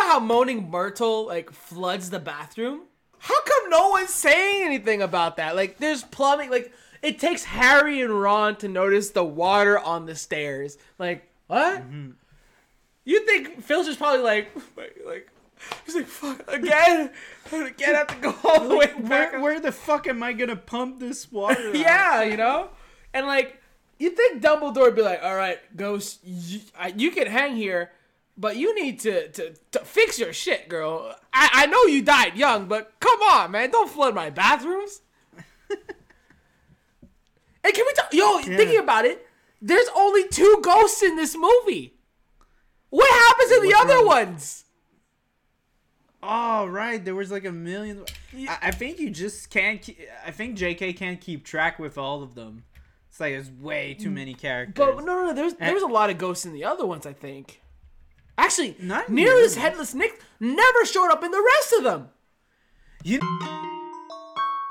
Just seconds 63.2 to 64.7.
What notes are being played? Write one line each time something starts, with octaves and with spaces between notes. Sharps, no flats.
E3 F3 F#4 C6
D#4 F#4 A#5 C6 D#6
F4
B5
E5 C#6
C#6 E6 G6